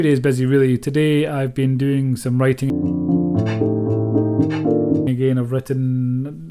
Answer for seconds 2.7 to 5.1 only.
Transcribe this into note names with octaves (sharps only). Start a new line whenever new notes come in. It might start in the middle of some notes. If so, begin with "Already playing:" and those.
Already playing: F2 D3 F3
F2
D3 F3
A2
A3 D#4 G4
A2
A3 D#4 G4
D#3
A#3 D4 F4 A4
D#3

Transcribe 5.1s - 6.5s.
again. I've written